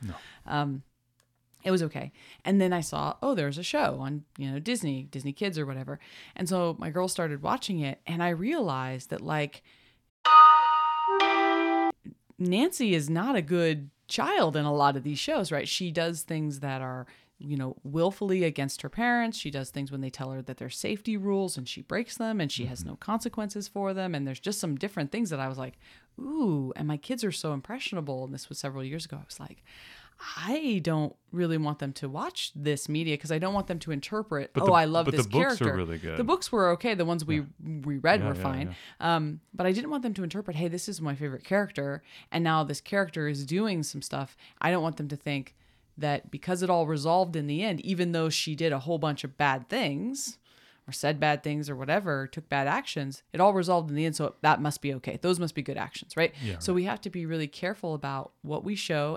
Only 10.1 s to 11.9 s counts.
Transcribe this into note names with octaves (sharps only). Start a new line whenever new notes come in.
A#5 D#6 F#6
G4
E4 G4